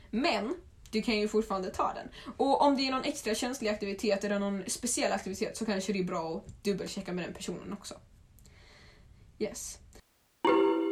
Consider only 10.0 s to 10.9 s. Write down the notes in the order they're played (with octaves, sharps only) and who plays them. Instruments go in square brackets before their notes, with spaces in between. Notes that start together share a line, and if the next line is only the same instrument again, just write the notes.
[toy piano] E4 G4 B4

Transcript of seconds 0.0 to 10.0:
Men du kan ju fortfarande ta den. Och om det är någon extra känslig aktivitet eller någon speciell aktivitet så kanske det är bra att dubbelchecka med den personen också. Yes.